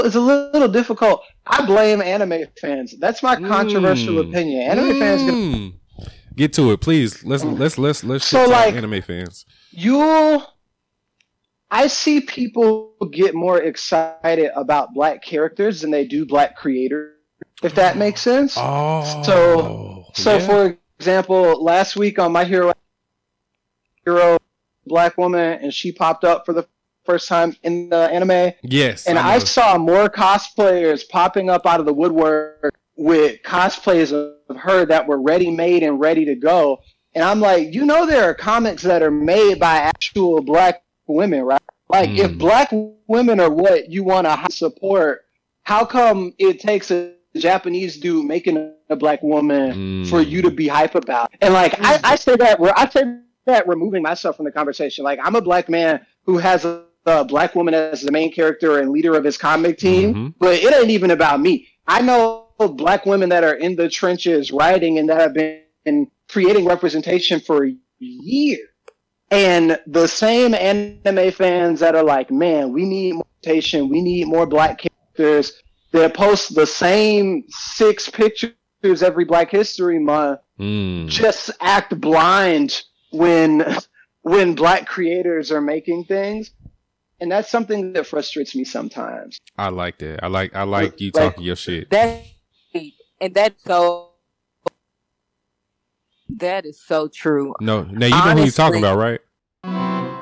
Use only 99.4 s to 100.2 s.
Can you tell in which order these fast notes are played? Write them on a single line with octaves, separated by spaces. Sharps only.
F#3 B3 E4 C4 C3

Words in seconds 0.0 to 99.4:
is a little difficult. I blame anime fans. That's my controversial Mm. opinion. Anime fans get Mm. Get to it, please. Let's let's let's let's So, like- anime fans. you'll I see people get more excited about black characters than they do black creators, if that makes sense. Oh, So- So, yeah. for example, last week on My Hero, hero black woman, and she popped up for the first time in the anime, yes, and I I saw more cosplayers popping up out of the woodwork with cosplays of her that were ready made and ready to go. And I'm like, you know, there are comics that are made by actual black women, right? Like, Mm. if black women are what you want to support, how come it takes a Japanese dude making a black woman Mm. for you to be hype about? And like, I, I say that, where I say that removing myself from the conversation. Like, I'm a black man who has a, a black woman as the main character and leader of his comic team, Mhm. but it ain't even about me. I know black women that are in the trenches writing and that have been creating representation for years. And the same anime fans that are like, man, we need more rotation, we need more black characters, they post the same six pictures every Black History Month, Mm. just act blind when when black creators are making things. And that's something that frustrates me sometimes. I like that. I like I like you Like- talking your shit. That and that's so that is so true. No, now you know who he's talking about, right?